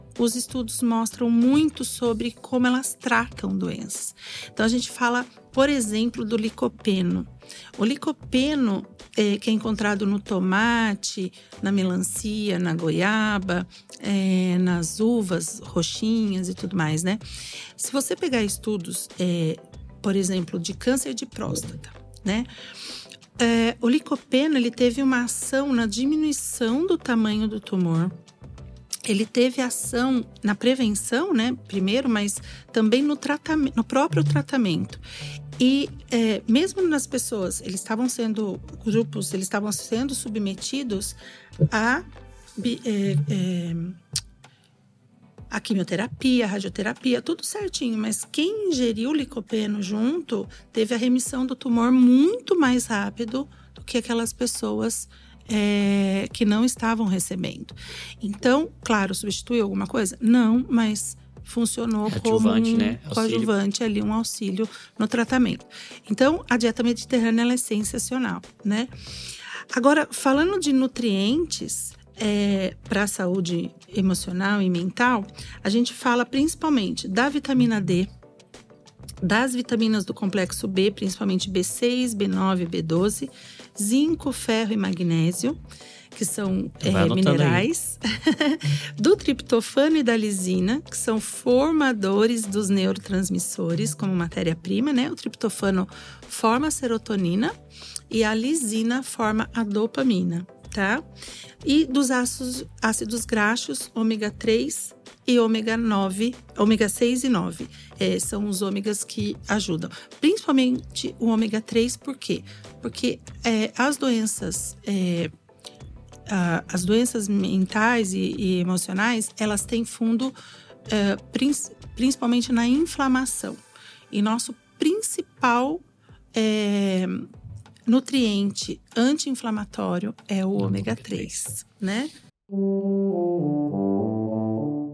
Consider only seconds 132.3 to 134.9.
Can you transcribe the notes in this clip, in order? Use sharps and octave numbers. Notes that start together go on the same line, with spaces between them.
G3
G3
F3
D3
G2
A2
A2
D3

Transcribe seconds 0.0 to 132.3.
os estudos mostram muito sobre como elas tratam doenças. Então a gente fala, por exemplo, do licopeno. O licopeno, é, que é encontrado no tomate, na melancia, na goiaba, é, nas uvas roxinhas e tudo mais, né? Se você pegar estudos, é, por exemplo, de câncer de próstata, né? É, o licopeno ele teve uma ação na diminuição do tamanho do tumor. Ele teve ação na prevenção, né? Primeiro, mas também no tratamento, no próprio tratamento. E é, mesmo nas pessoas, eles estavam sendo grupos, eles estavam sendo submetidos a, é, é, a quimioterapia, a radioterapia, tudo certinho. Mas quem ingeriu licopeno junto teve a remissão do tumor muito mais rápido do que aquelas pessoas é, que não estavam recebendo. Então, claro, substituiu alguma coisa? Não, mas funcionou como um né? coadjuvante ali, um auxílio no tratamento. Então, a dieta mediterrânea é sensacional, né? Agora, falando de nutrientes é, para a saúde emocional e mental, a gente fala principalmente da vitamina D, das vitaminas do complexo B, principalmente B6, B9, B12, zinco, ferro e magnésio que são é, minerais, do triptofano e da lisina, que são formadores dos neurotransmissores como matéria-prima, né? O triptofano forma a serotonina e a lisina forma a dopamina, tá? E dos ácidos, ácidos graxos, ômega 3 e ômega 9, ômega 6 e 9. É, são os ômegas que ajudam. Principalmente o ômega 3, por quê? Porque é, as doenças é, as doenças mentais e, e, emocionais, elas têm fundo uh, principalmente na inflamação. E nosso principal é, nutriente anti-inflamatório é o ômega 3, né?